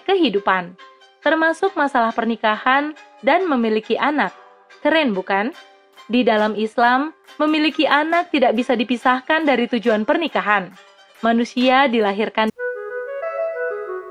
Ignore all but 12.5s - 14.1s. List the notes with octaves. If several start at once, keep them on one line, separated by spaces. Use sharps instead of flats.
B4
G#4
B4
C#5
E5
E5
B4
G#4
F#4